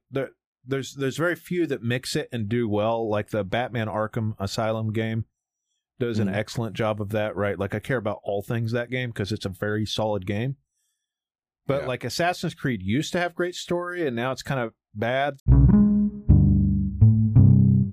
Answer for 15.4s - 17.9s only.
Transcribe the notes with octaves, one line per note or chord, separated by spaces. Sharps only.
B1 C#3
F#3 G#3
D2 G2 D3
A2
G2 C3